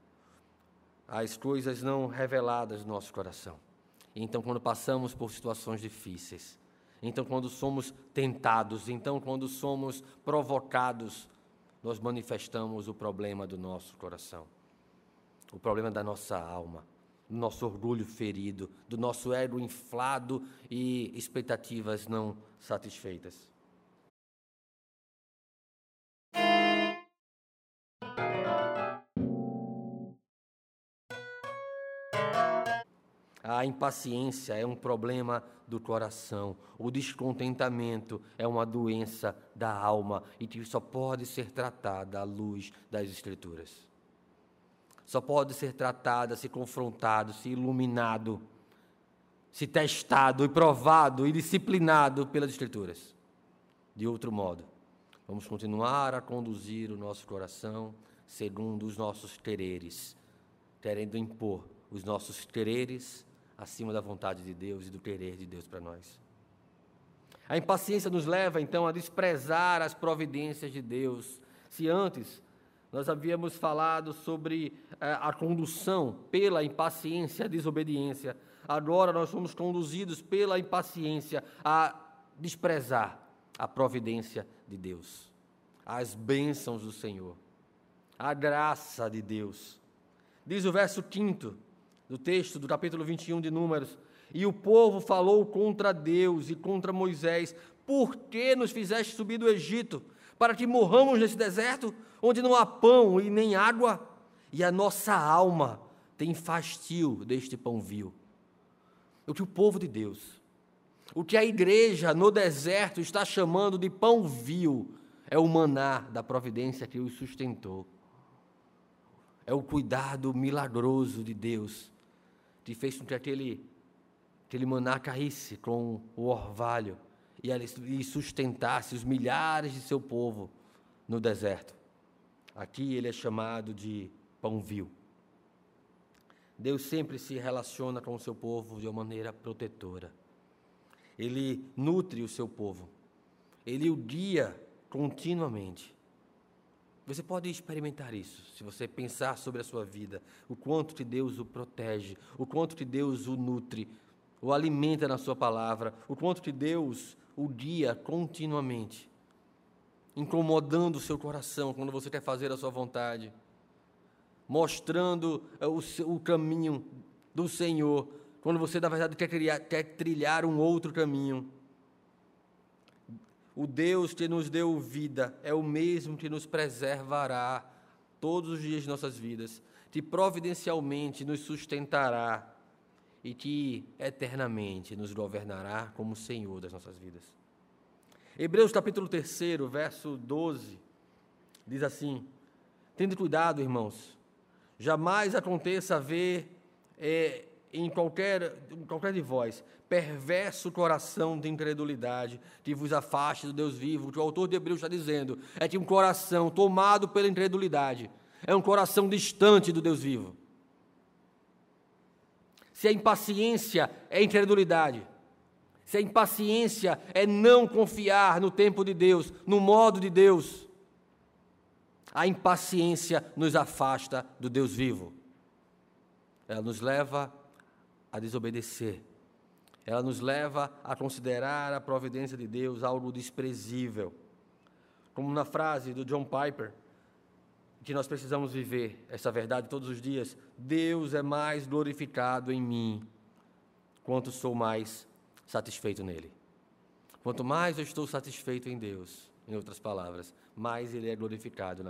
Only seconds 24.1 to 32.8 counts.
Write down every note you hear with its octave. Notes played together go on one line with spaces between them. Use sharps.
D#3 G#3 E4 F4 F5
B3
B2 D#3 G#4 F5
F#3 D5 D#5
D4 E4 F4
F5 F#5
G4 G#4 E5
C3 F#3 G3 A3 A#3 C4
B4
C#5
D3 G#3
E3 A#3 F#4
A#3